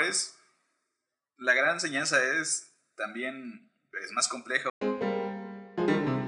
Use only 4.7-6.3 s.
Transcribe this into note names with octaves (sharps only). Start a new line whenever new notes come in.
G#3 C4
G3 A#3
F3 G#3
D#3 G3
D3
C3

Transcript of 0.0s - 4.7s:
es. La gran enseñanza es también. Es más compleja,